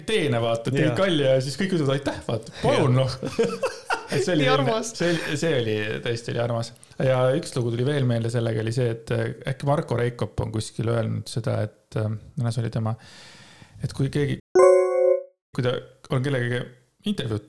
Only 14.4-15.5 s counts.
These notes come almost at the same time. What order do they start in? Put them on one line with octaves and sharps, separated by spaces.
F#4 C5 C#5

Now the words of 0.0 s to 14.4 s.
teene, vaata, tegid kalli ja siis kõik ütlevad aitäh, vaata, palun noh see oli, see, see oli tõesti oli armas. ja üks lugu tuli veel meelde, sellega oli see, et äh, äkki Marko Reikop on kuskil öelnud seda, et, mõnes äh, oli tema, et kui keegi,